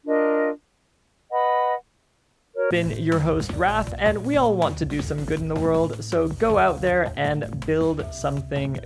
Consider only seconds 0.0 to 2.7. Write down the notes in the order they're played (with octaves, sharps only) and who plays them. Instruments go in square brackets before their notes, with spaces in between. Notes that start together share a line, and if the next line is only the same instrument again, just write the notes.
[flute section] D4 F4 A#4 D#5
B4 D#5 F#5 B5
F#4 A#4 C#5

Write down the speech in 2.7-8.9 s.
been your host, Raph, and we all want to do some good in the world, so go out there and build something